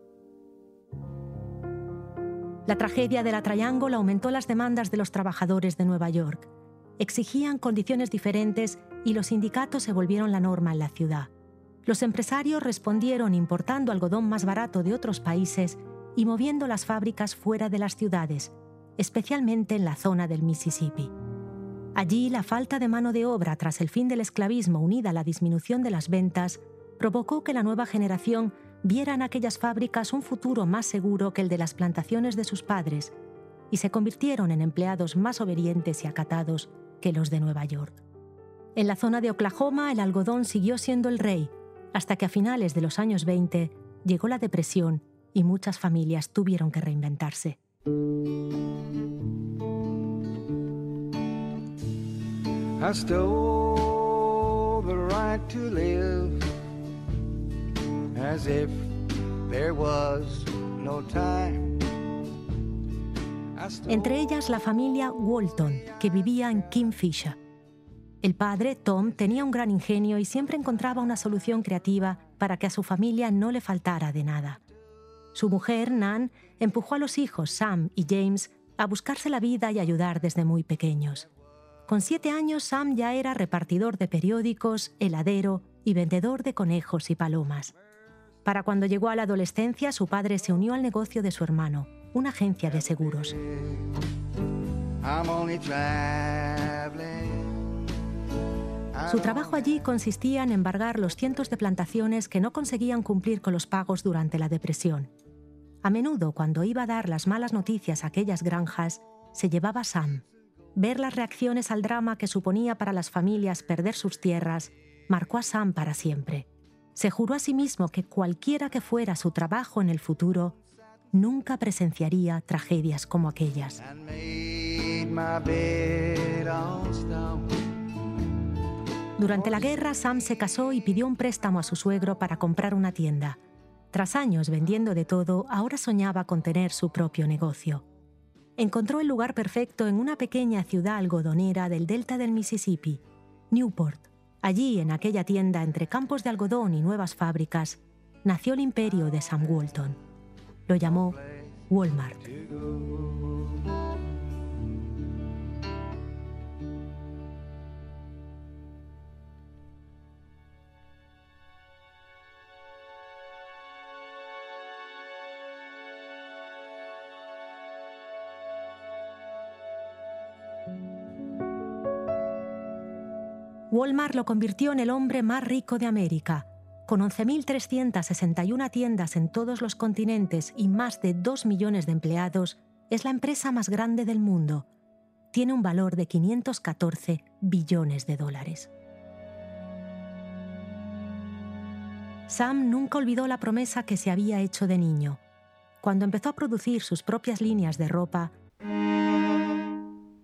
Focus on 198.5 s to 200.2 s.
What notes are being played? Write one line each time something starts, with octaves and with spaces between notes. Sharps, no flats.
G#3 D#4